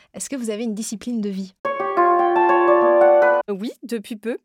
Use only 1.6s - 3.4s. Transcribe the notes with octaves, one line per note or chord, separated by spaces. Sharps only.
C#5
G4
F4
G5
A5
C#5
D5
B3
F#5
B4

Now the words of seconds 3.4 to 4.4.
Oui, depuis peu.